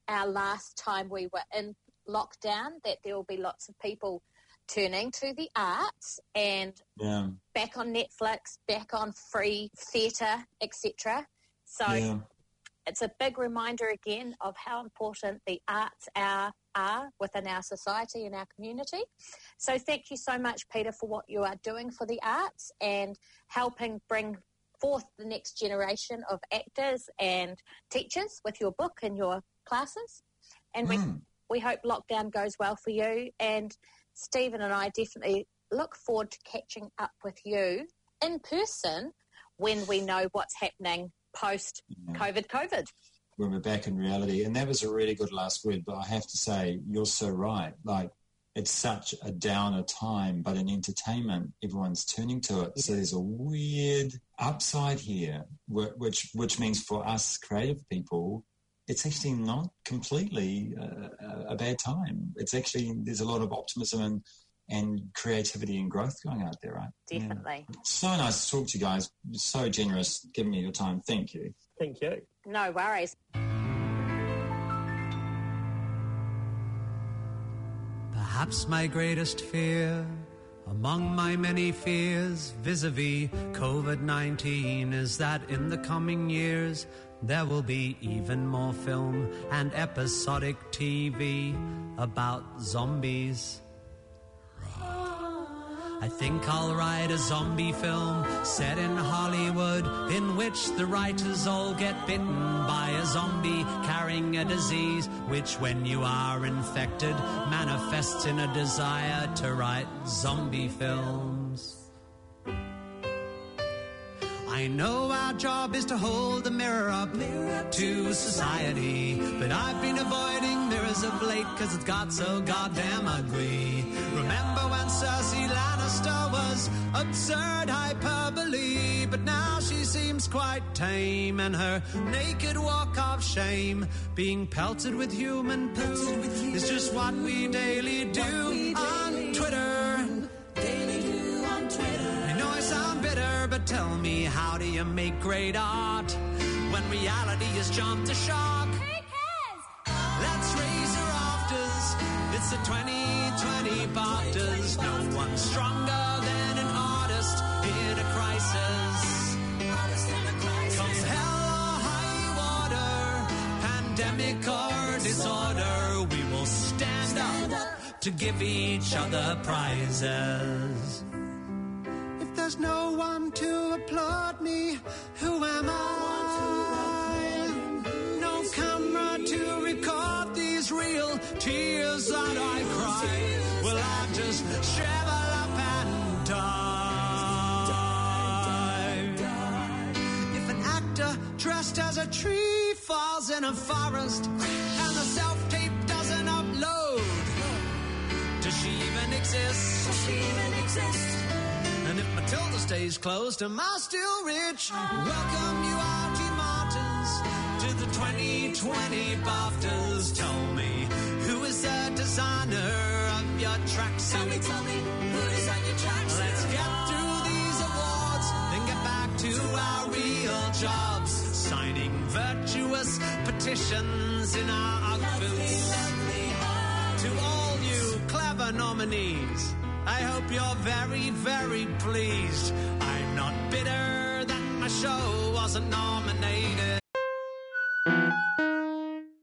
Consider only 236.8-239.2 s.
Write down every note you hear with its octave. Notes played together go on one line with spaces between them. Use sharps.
C5
F#6
E3 F3 B3
G#5
D#4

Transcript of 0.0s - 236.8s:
our last time we were in lockdown, that there will be lots of people turning to the arts and Yeah. back on Netflix, back on free theatre, etc. So yeah. it's a big reminder again of how important the arts are, are within our society and our community. So thank you so much, Peter, for what you are doing for the arts and helping bring forth the next generation of actors and teachers with your book and your classes. And we, Mm. we hope lockdown goes well for you. And Stephen and I definitely look forward to catching up with you in person when we know what's happening post COVID COVID. When we're back in reality. And that was a really good last word, but I have to say, you're so right. Like, it's such a downer time, but in entertainment, everyone's turning to it. So there's a weird upside here, which which means for us creative people, it's actually not completely uh, a bad time. It's actually there's a lot of optimism and and creativity and growth going out there, right? Yeah. Definitely. So nice to talk to you guys. You're so generous giving me your time. Thank you. Thank you. No worries. Perhaps my greatest fear among my many fears vis-a-vis COVID-19 is that in the coming years there will be even more film and episodic TV about zombies. I think I'll write a zombie film set in Hollywood in which the writers all get bitten by a zombie carrying a disease which, when you are infected, manifests in a desire to write zombie films. I know our job is to hold the mirror up, to society. But I've been avoiding mirrors of late because it's got so goddamn ugly. Remember when Cersei Lannister was absurd hyperbole? But now she seems quite tame and her naked walk of shame, being pelted with human poo, is just what we daily do on Twitter. I know I sound bitter, but tell me, how do you make great art when reality is jumped to shock? The 2020 BAFTAs. No one's stronger than an artist in a crisis. Comes hell or high water, pandemic or disorder, we will stand up to give each other prizes. If there's no one to applaud me, who am I? That I cry. Well, I just shrivel up and die. If an actor dressed as a tree falls in a forest and the self-tape doesn't upload, does she even exist? Does she even exist? And if Matilda stays closed, am I still rich? Welcome you all, to the 2020 BAFTAs. Tell me, who is the designer of your tracksuit? Tell me, tell me, who designed your tracksuit? Let's get through these awards and get back to our real jobs. Signing virtuous petitions in our outfits. To all you clever nominees, I hope you're very, very pleased. I'm not bitter show wasn't nominated.